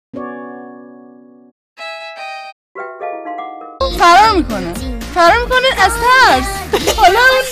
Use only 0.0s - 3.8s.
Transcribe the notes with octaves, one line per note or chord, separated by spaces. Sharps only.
B3 C#4 F#4 C#5 D5
E5 G#5
D#5 G5
F#4 G4 B4 E5 G5
G#4 A4 D#5 F5 A5
E4
D#4 F5 C6
F#5 D6
A#4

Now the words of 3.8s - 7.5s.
فرار می‌کنه. فرار می‌کنه از ترس. حالا